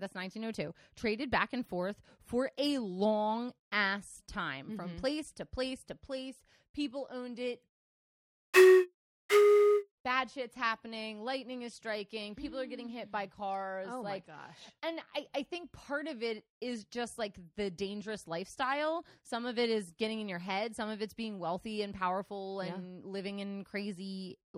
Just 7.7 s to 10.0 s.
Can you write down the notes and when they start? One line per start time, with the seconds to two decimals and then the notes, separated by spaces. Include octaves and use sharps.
8.55 F#4
9.31 G#4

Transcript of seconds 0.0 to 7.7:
That's 1902. Traded back and forth for a long ass time from Mhm. place to place to place. People owned it.